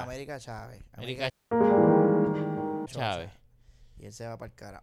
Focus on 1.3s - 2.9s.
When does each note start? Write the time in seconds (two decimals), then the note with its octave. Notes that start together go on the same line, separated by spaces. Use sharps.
1.51 A#3
1.60 G#3
1.70 G3
1.77 E3
1.87 D#3
2.57 D#3